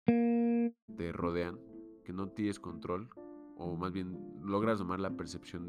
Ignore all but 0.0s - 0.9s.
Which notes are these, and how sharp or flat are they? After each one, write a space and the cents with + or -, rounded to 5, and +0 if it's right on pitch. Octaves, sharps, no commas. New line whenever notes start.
A#3 +15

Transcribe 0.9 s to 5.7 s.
te rodean, que no tienes control, o más bien logras tomar la percepción